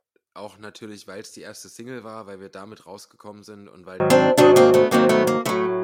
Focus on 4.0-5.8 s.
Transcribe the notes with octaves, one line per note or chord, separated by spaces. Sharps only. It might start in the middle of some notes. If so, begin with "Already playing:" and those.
Already playing: G#2 D#3 F#3
C4 D4
G#2 D#3 F#3 C4 D4
A#3 C4
A3 B3
G#2 D#3 F#3 A#3 C4
A3 B3
A#3
A2 F#3 A3